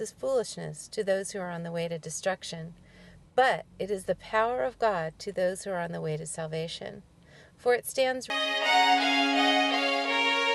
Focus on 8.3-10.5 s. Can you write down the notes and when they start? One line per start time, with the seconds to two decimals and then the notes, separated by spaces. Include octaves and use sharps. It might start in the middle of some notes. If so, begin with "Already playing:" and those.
Already playing: C#4 G#4 D#5
8.62 F#5 A#5
8.98 F5 G#5
9.34 D#5 F#5
9.70 C#5 F5
10.06 A#4 C#5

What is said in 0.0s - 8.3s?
is foolishness to those who are on the way to destruction, but it is the power of God to those who are on the way to salvation. For it stands